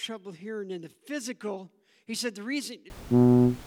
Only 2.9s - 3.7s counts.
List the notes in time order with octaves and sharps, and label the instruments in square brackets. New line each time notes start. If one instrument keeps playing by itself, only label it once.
[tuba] B2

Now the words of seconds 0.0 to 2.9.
trouble hearing in the physical, he said, the reason,